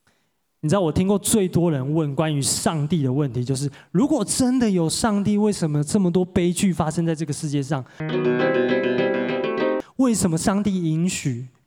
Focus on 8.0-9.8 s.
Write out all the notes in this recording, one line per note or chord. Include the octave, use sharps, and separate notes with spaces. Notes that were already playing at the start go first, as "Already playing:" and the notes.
Already playing: D#3
F#3 B3
B2
G3 C4 E4
B2
G3 C4 E4
B2
G3 C4 E4
B2
G3 C4 E4
A3
C4 D#4 G4